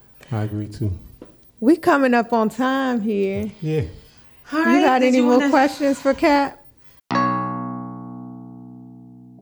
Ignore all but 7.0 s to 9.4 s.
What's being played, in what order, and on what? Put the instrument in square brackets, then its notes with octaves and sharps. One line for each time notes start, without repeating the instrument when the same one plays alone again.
[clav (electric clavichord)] B1 C#5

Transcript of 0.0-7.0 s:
I agree too. We coming up on time here. Yeah. All you got did any you more wanna- questions for Cap?